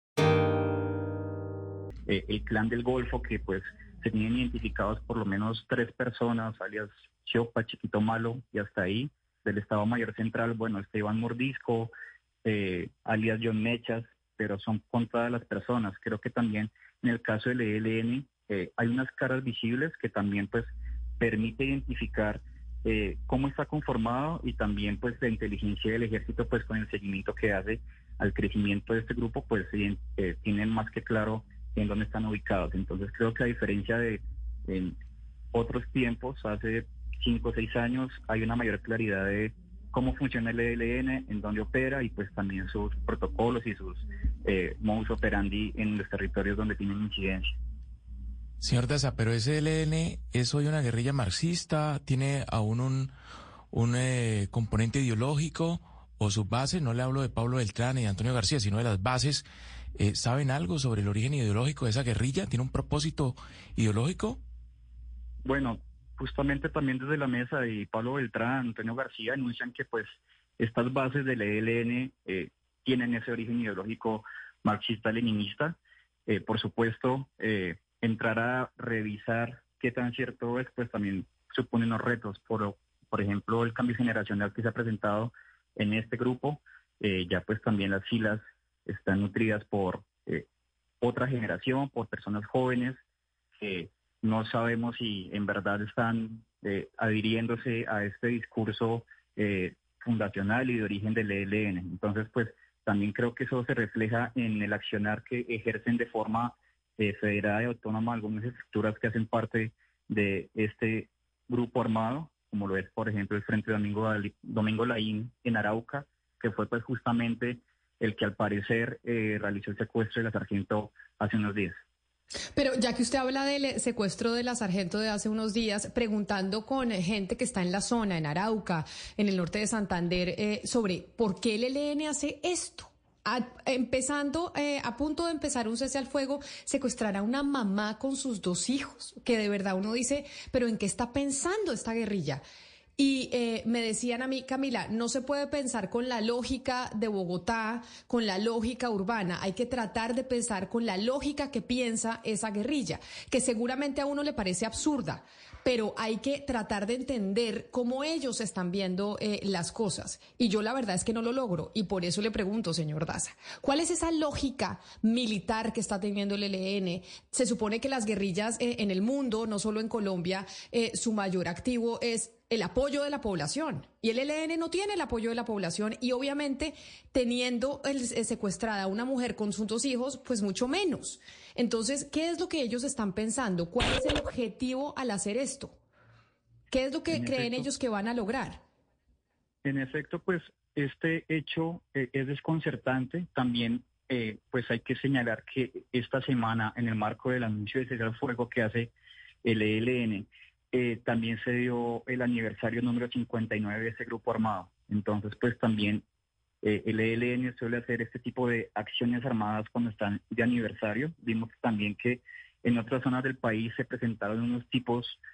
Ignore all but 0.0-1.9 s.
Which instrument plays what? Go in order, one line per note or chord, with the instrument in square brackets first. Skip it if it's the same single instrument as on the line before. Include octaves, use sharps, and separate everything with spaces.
[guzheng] G2 D#3 A#3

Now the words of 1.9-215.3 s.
eh, el Clan del Golfo, que pues se tienen identificados por lo menos tres personas, alias Chopa, Chiquito Malo y hasta ahí, del Estado Mayor Central, bueno, este Iván Mordisco, eh, alias John Mechas, pero son con todas las personas. Creo que también en el caso del ELN eh, hay unas caras visibles que también pues permite identificar eh, cómo está conformado y también pues la inteligencia del ejército pues con el seguimiento que hace al crecimiento de este grupo pues eh, tienen más que claro en dónde están ubicados. Entonces creo que a diferencia de en otros tiempos, hace cinco o seis años, hay una mayor claridad de cómo funciona el ELN, en dónde opera y pues también sus protocolos y sus eh, modus operandi en los territorios donde tienen incidencia. Señor Daza, pero ese ELN es hoy una guerrilla marxista, tiene aún un, un eh, componente ideológico o su base, no le hablo de Pablo Beltrán y de Antonio García, sino de las bases, eh, ¿saben algo sobre el origen ideológico de esa guerrilla? ¿Tiene un propósito ideológico? Bueno, justamente también desde la mesa y Pablo Beltrán, Antonio García anuncian que pues estas bases del ELN eh, tienen ese origen ideológico marxista-leninista. por supuesto, eh, entrar a revisar qué tan cierto es, pues también supone unos retos. Por, por ejemplo, el cambio generacional que se ha presentado en este grupo, eh, ya pues también las filas están nutridas por eh, otra generación, por personas jóvenes que no sabemos si en verdad están eh, adhiriéndose a este discurso fundacional y de origen del ELN. Entonces, pues también creo que eso se refleja en el accionar que ejercen de forma eh, federada y autónoma algunas estructuras que hacen parte de este grupo armado, como lo es, por ejemplo, el Frente Domingo, Domingo Laín en Arauca, que fue pues justamente el que al parecer eh, realizó el secuestro de la sargento hace unos días. Pero ya que usted habla del secuestro de la sargento de hace unos días, preguntando con gente que está en la zona, en Arauca, en el norte de Santander, eh, sobre por qué el ELN hace esto empezando, eh, a punto de empezar un cese al fuego, secuestrar a una mamá con sus dos hijos, que de verdad uno dice, pero ¿en qué está pensando esta guerrilla? Y eh, me decían a mí, Camila, no se puede pensar con la lógica de Bogotá, con la lógica urbana, hay que tratar de pensar con la lógica que piensa esa guerrilla, que seguramente a uno le parece absurda, pero hay que tratar de entender cómo ellos están viendo eh, las cosas. Y yo la verdad es que no lo logro y por eso le pregunto, señor Daza, ¿cuál es esa lógica militar que está teniendo el ELN? Se supone que las guerrillas eh, en el mundo, no solo en Colombia, eh, su mayor activo es el apoyo de la población. Y el ELN no tiene el apoyo de la población y obviamente teniendo el, secuestrada a una mujer con sus dos hijos, pues mucho menos. Entonces, ¿qué es lo que ellos están pensando? ¿Cuál es el objetivo al hacer esto? ¿Qué es lo que creen ellos que van a lograr? En efecto, pues este hecho eh, es desconcertante. También eh, pues hay que señalar que esta semana, en el marco del anuncio de cesar fuego que hace el ELN, eh, también se dio el aniversario número 59 de ese grupo armado. Entonces, pues también eh, el ELN suele hacer este tipo de acciones armadas cuando están de aniversario. Vimos también que en otras zonas del país se presentaron unos tipos